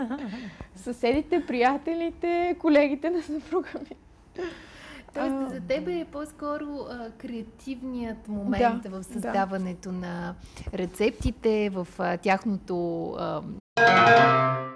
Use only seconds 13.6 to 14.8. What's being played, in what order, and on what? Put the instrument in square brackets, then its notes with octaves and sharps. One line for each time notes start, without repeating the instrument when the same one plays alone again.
[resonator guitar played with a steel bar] A#3
F#3
A#2
A#3
C3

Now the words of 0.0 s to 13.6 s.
съседите, приятелите, колегите на съпруга ми. Тоест, а, за теб е по-скоро а, креативният момент да, в създаването да. на рецептите, в а, тяхното а,